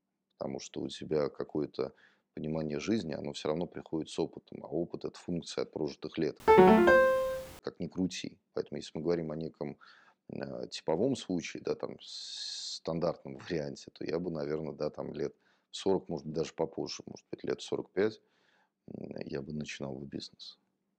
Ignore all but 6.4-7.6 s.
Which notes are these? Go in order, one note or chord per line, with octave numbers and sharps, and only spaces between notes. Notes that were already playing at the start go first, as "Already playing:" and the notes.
A4
F#3
A3
F4
C5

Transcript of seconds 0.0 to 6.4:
Потому что у тебя какой-то понимание жизни, оно все равно приходит с опытом, а опыт– это функция от прожитых лет,